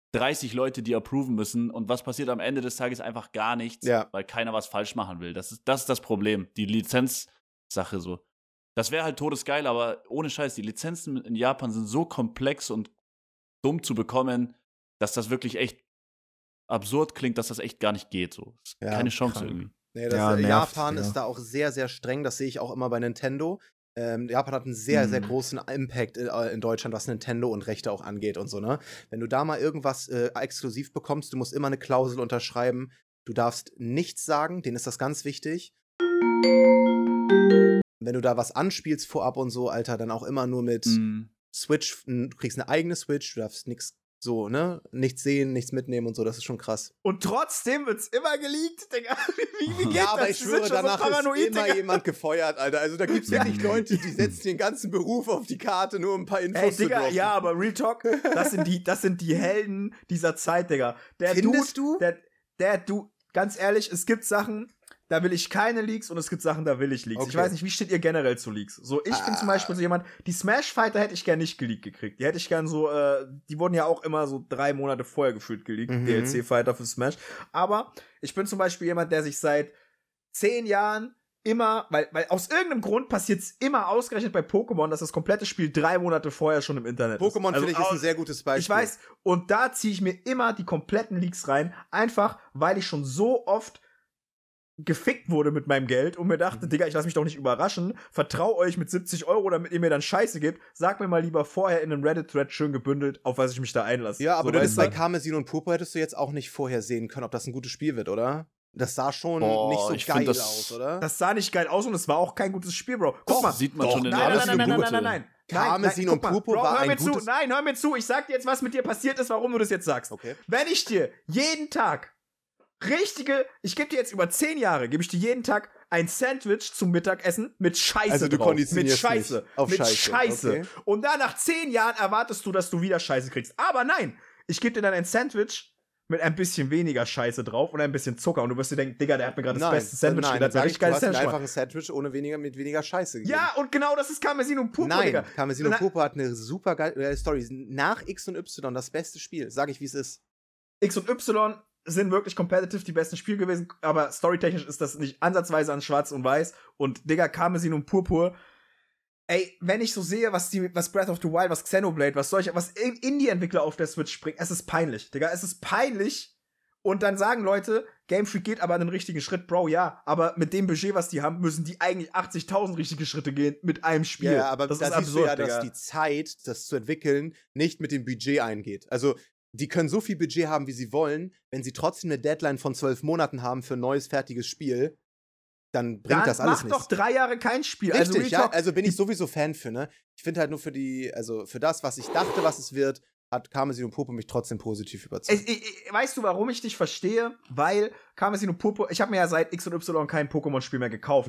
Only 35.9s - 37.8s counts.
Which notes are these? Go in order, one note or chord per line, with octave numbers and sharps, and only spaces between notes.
F4
A#3
A#3 C5
A#3
F4
A#3
G3 G4
F4 A#4